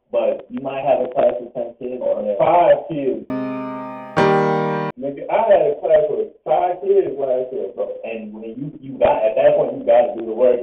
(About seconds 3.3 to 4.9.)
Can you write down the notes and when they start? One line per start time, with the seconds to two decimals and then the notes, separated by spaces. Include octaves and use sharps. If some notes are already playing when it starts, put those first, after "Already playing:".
Already playing: C3 G#3
4.17 D#3 G3 A#3